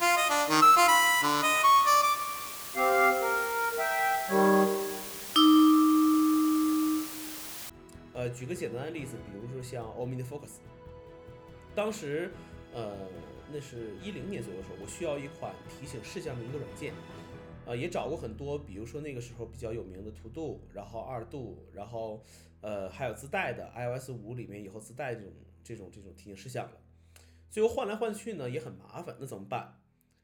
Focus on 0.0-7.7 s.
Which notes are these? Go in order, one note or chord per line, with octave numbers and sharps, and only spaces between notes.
F4
D#5
D4
D#3
E6
F4
B5
D3
D#5
C#6
D5
D6
C4 G4 F5
A#4
E5 G5
D#3 G3 C#5
D#4 D6 E6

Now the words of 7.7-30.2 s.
呃，举个简单的例子，比如说像 OmniFocus，当时，呃，那是一零年左右的时候，我需要一款提醒事项的一个软件，呃，也找过很多，比如说那个时候比较有名的 To Do，然后二度，然后，呃，还有自带的 iOS 五里面以后自带这种 这种这种提醒事项的，最后换来换去呢也很麻烦，那怎么办？